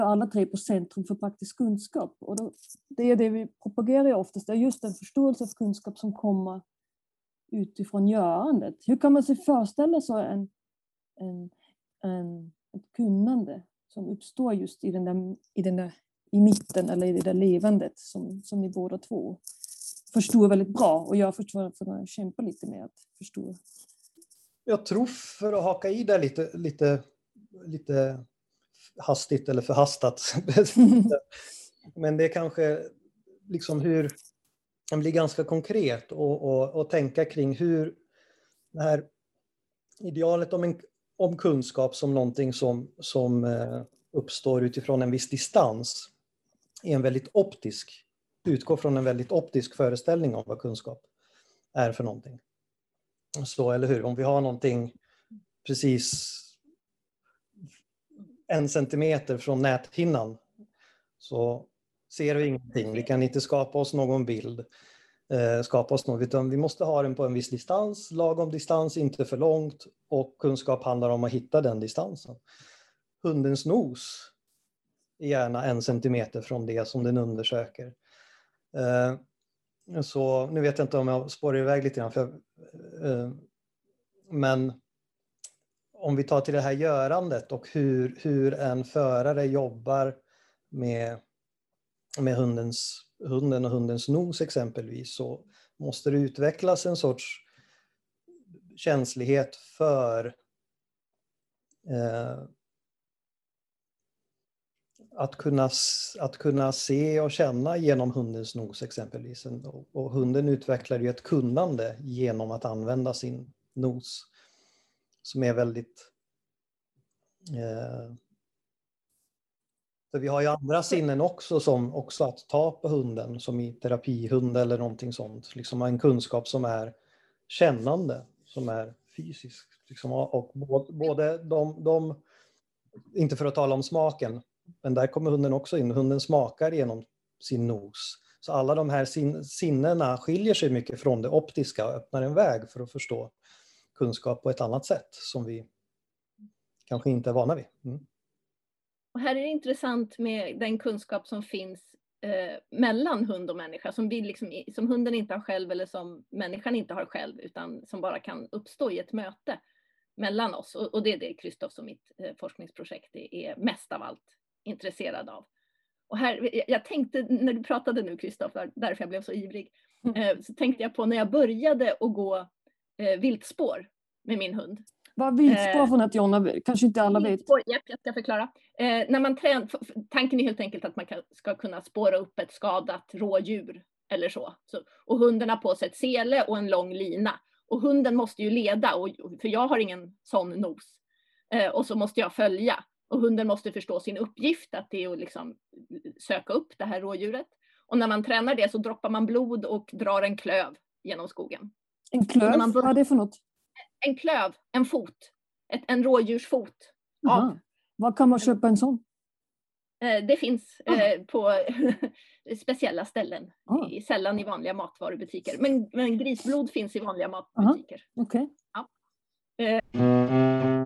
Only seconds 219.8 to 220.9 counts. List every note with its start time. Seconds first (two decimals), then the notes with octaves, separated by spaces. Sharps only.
219.95 B2
220.32 C3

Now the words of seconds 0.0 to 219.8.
alla tre på Centrum för praktisk kunskap och då, det är det vi propagerar oftast, det är just en förståelse av kunskap som kommer utifrån görandet. Hur kan man sig föreställa sig en, en, en, ett kunnande som uppstår just i den där, i den där i mitten eller i det där levandet som, som ni båda två förstår väldigt bra och jag förstår för att kämpa lite med att förstå. Jag tror för att haka i där lite, lite, lite hastigt eller förhastat. Men det är kanske liksom hur man blir ganska konkret och, och, och tänka kring hur det här idealet om, en, om kunskap som någonting som, som eh, uppstår utifrån en viss distans är en väldigt optisk, utgår från en väldigt optisk föreställning om vad kunskap är för någonting. Så, eller hur? Om vi har någonting precis en centimeter från näthinnan så ser vi ingenting. Vi kan inte skapa oss någon bild, eh, skapa oss något, utan vi måste ha den på en viss distans, lagom distans, inte för långt och kunskap handlar om att hitta den distansen. Hundens nos är gärna en centimeter från det som den undersöker. Eh, så nu vet jag inte om jag spårar iväg lite grann, för jag, eh, men om vi tar till det här görandet och hur, hur en förare jobbar med, med hundens, hunden och hundens nos exempelvis så måste det utvecklas en sorts känslighet för eh, att kunna, att kunna se och känna genom hundens nos exempelvis. Och hunden utvecklar ju ett kunnande genom att använda sin nos som är väldigt eh, För vi har ju andra sinnen också, som också att ta på hunden, som i terapihund eller någonting sånt. Liksom en kunskap som är kännande, som är fysisk. Liksom, och både de, de, inte för att tala om smaken, men där kommer hunden också in. Hunden smakar genom sin nos. Så alla de här sin, sinnena skiljer sig mycket från det optiska och öppnar en väg för att förstå kunskap på ett annat sätt som vi kanske inte är vana vid. Mm. Och här är det intressant med den kunskap som finns eh, mellan hund och människa som, vi liksom, som hunden inte har själv eller som människan inte har själv utan som bara kan uppstå i ett möte mellan oss. Och, och det är det Kristoff och mitt eh, forskningsprojekt är mest av allt intresserad av. Och här, jag tänkte när du pratade nu Kristoffer, därför jag blev så ivrig, mm. eh, så tänkte jag på när jag började att gå eh, viltspår med min hund. Vad viltspår eh, för något Jonna? Kanske inte alla vet? Viltspår, ja, jag ska förklara. När man trän, tanken är helt enkelt att man ska kunna spåra upp ett skadat rådjur eller så. Och hunden har på sig ett sele och en lång lina. Och hunden måste ju leda, och, för jag har ingen sån nos. Och så måste jag följa. Och hunden måste förstå sin uppgift, att det är att liksom söka upp det här rådjuret. Och när man tränar det så droppar man blod och drar en klöv genom skogen. En klöv? Man, Vad är det för något? En klöv, en fot. Ett, en rådjursfot. Ja. Var kan man köpa en sån? Eh, det finns eh, på speciella ställen, ah. sällan i vanliga matvarubutiker. Men, men grisblod finns i vanliga matbutiker. Okay. Ja.